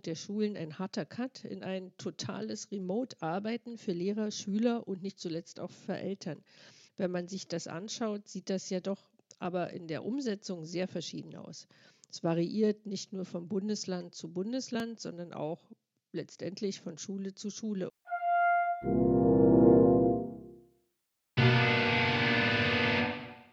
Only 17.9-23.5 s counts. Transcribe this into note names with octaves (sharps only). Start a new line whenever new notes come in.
F5
C2 A#2 E3 A#3 F4
B2 A#3 B3 D4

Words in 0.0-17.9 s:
der Schulen ein harter Cut in ein totales Remote-Arbeiten für Lehrer, Schüler und nicht zuletzt auch für Eltern. Wenn man sich das anschaut, sieht das ja doch aber in der Umsetzung sehr verschieden aus. Es variiert nicht nur vom Bundesland zu Bundesland, sondern auch letztendlich von Schule zu Schule.